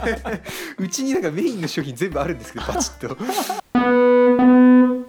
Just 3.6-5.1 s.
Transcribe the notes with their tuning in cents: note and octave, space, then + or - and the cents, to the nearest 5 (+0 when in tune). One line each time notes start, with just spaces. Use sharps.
B3 -5
B3 +30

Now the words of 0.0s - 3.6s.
うちになんかメインの商品全部あるんですけどバチッ